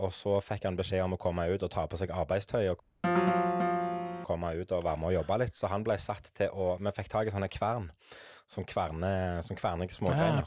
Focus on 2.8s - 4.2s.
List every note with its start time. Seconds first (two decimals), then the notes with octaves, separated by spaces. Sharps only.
3.04 F3
3.15 F#3
3.27 F3
3.60 F3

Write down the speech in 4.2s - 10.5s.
komme ut og være med og jobbe litt. Så han ble satt til å Vi fikk tak i sånne kvern som kverner, som kverner Ja, smågreiner.